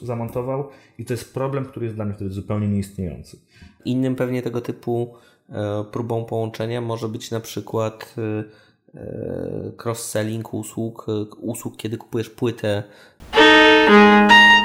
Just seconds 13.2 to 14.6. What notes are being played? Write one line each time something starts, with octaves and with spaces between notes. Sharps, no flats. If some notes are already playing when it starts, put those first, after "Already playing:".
D#4 A4
G#3 G#4
A#5